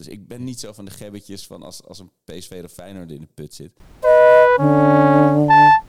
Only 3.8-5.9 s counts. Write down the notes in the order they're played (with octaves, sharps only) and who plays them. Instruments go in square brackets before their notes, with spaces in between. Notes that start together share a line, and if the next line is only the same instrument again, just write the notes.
[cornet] B4 [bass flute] D#5
[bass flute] D3 [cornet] C#4
[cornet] A5